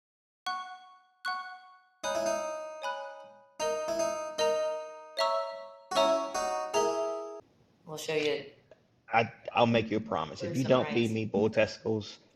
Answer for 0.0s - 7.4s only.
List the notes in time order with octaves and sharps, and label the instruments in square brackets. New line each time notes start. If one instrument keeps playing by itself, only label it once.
[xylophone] F#5 C#6 F#6
F#5 C#6 F#6
[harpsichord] D#4 [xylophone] C#5 G#5 B5 F#6
[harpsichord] E4
D#4
[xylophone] C#5 G#5 B5 F#6
[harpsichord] D#4 [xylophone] A#4 D#5 A#5
[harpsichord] E4
D#4
[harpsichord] D#4 [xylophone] A#4 D#5 A#5
[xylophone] C#5 E5 A#5 C#6 E6
[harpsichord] F#4
[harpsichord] C#4 E4 [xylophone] C#5 E5 A#5 C#6 E6
[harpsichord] D#4 F#4
[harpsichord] E4 G#4 [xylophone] A#4 E5 A#5